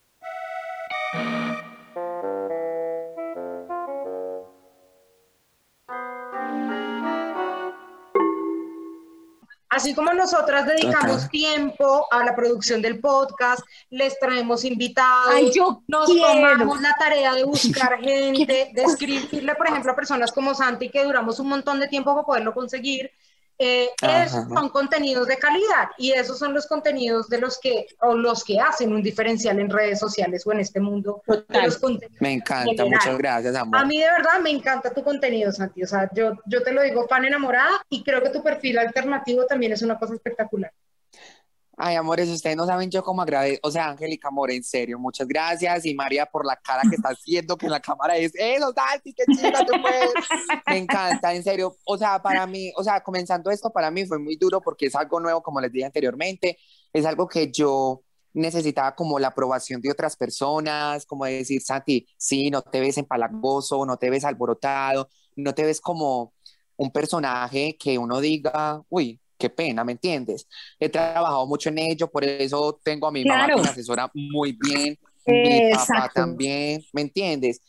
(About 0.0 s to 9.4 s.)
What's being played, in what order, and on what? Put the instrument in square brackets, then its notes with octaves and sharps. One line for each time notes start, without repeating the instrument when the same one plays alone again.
[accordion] E5 F#5
[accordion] D#5 D6 [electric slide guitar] F#5
[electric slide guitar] E3 A3 A#3
[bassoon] F3
G2
E3
E4
F2
F4
C#4
F#2
[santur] B3 C5
[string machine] A#3 D4 [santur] C4 G4
[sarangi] G#4 [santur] A#4 A#5
[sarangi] E4 [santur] D5 A#5 D6
[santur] F#3 B5 [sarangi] F#4 [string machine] F#6
[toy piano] E4 G4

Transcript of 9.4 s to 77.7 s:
Así como nosotras dedicamos Total. tiempo a la producción del podcast, les traemos invitados, Ay, yo nos quiero. tomamos la tarea de buscar gente, de escribirle, por ejemplo, a personas como Santi, que duramos un montón de tiempo para poderlo conseguir. Eh, esos son contenidos de calidad y esos son los contenidos de los que, o los que hacen un diferencial en redes sociales o en este mundo de Total. los contenidos. Me encanta, muchas gracias, amor. A mí de verdad me encanta tu contenido, Santi. O sea, yo, yo te lo digo, fan enamorada y creo que tu perfil alternativo también es una cosa espectacular. Ay, amores, ustedes no saben yo cómo agradezco. O sea, Angélica, amor, en serio, muchas gracias. Y María, por la cara que está haciendo, que en la cámara es, ¡Eso, Santi, qué chica tú puedes! Me encanta, en serio. O sea, para mí, o sea, comenzando esto, para mí fue muy duro porque es algo nuevo, como les dije anteriormente. Es algo que yo necesitaba como la aprobación de otras personas, como de decir, Santi, sí, no te ves empalagoso, no te ves alborotado, no te ves como un personaje que uno diga, uy, qué pena, ¿me entiendes? He trabajado mucho en ello, por eso tengo a mi mamá que me asesora muy bien, mi papá también, ¿me entiendes?